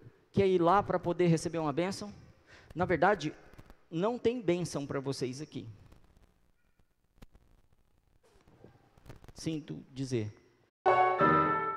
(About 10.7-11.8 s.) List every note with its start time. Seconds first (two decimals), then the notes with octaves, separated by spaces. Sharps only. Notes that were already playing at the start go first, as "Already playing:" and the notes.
10.86 F#4 A4 C#5
11.19 F1 D#3 G3 D#6 E6 A6
11.46 A4